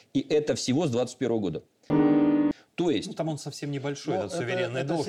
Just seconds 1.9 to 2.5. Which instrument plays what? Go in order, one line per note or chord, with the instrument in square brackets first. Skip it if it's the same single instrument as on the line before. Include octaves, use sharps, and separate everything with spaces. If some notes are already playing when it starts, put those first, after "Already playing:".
Already playing: [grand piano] D#3 G#3 B3 D4